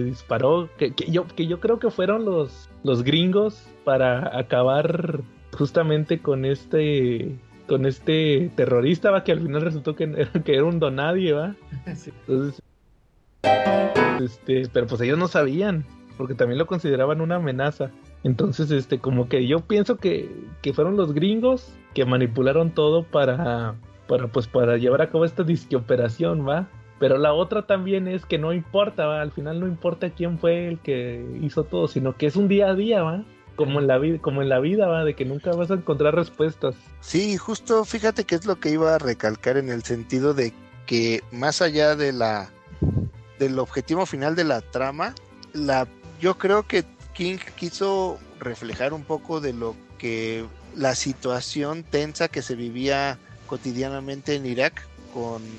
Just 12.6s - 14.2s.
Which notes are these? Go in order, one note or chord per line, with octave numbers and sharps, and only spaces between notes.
G#4 C5 D#5 E5 G5
G3 D4 F4
C#3 E3 F#3 B3 G#4 A4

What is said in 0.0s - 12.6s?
disparó, que, que yo, que yo creo que fueron los, los gringos para acabar justamente con este con este terrorista, va, que al final resultó que que era un donadie, va. Entonces,